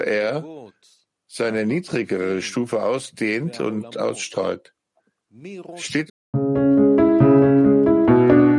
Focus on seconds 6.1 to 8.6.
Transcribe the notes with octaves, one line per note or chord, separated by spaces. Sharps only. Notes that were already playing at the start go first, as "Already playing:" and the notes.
C#3
C#4
G#3
E4
C#3
C#4
G#3
E4
B2
D4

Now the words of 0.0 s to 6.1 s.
er seine niedrigere Stufe ausdehnt und ausstrahlt. Steht